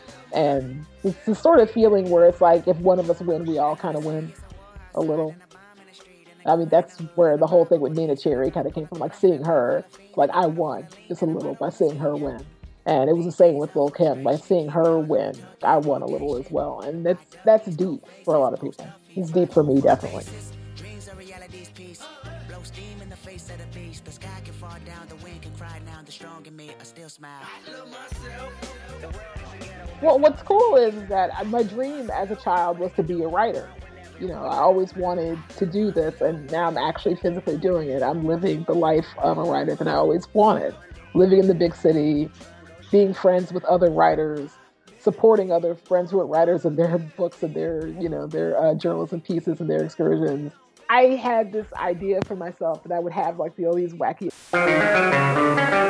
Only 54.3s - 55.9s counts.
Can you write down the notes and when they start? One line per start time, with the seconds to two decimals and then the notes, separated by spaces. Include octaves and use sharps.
54.53 F3
54.67 D#3
54.81 G#3
54.95 F#3
55.12 C#3
55.36 D3
55.57 C#4
55.72 G3